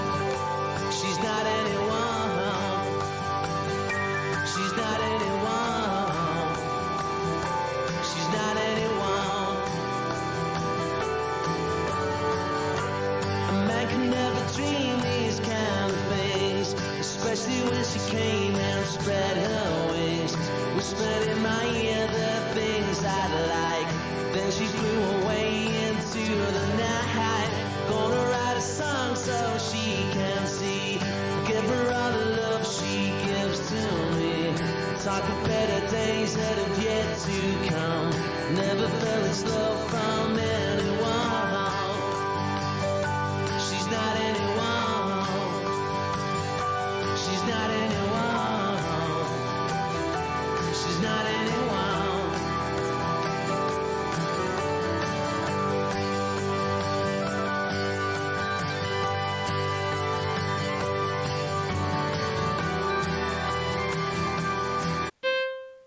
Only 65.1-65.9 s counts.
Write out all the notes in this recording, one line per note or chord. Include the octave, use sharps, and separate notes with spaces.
C5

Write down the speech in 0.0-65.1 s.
She's not anyone. She's not anyone. She came and spread her wings. Whispered in my ear the things I like. Then she flew away into the night. Gonna write a song so she can see. Give her all the love she gives to me. Talk of better days that have yet to come. Never felt this love from anyone.